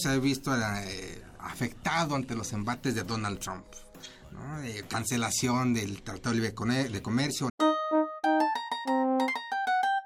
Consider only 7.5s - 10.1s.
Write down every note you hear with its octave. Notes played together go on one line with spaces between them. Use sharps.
D#4 D#5
D#4
D#4 G5
A5
A#5
A#5
C4 A#5
A#5
C6
A#5
G5
F#5
G5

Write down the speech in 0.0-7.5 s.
se ha visto eh, afectado ante los embates de Donald Trump. ¿No? De cancelación del Tratado de Comercio,